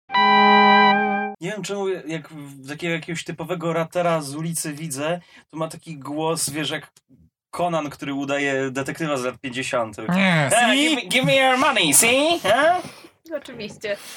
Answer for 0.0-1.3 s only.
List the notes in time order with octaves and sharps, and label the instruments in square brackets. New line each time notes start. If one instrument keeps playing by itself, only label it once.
[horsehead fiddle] G#3 G5 [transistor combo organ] B5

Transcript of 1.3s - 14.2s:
Nie wiem czemu, jak takiego jakiegoś typowego rapera z ulicy widzę, to ma taki głos, wiesz, jak Conan, który udaje detektywa z lat 50. Nie, Ah, see? give, me, give me your money, see? Huh? Oczywiście.